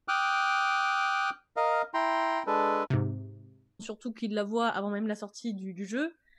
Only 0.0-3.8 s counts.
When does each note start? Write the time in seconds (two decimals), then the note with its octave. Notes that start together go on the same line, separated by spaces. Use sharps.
0.08 G5 D6 D#6 F6 F#6
1.56 A#4 D#5 F5
1.94 E4 G5 A#5 C6
2.47 G#3 D4 A4 B4
2.90 G#2 C3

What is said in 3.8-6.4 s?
surtout qu'ils la voient avant même la sortie du, du jeu.